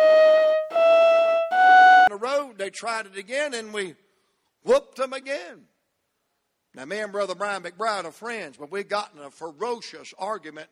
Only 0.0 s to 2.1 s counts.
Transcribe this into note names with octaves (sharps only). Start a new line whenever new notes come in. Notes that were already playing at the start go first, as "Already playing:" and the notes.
Already playing: D#5
E5
F#5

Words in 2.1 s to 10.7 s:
the road, they tried it again and we whooped them again. Now, me and Brother Brian McBride are friends, but we got in a ferocious argument